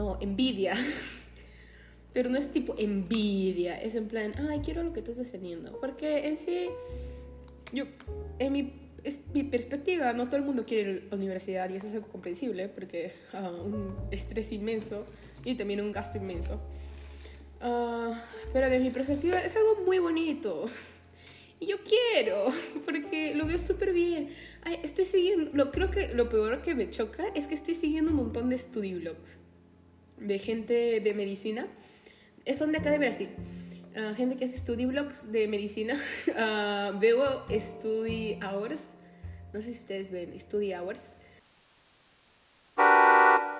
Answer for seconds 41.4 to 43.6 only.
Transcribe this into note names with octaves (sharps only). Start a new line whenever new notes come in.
D4 F#4 G4 A#4 B4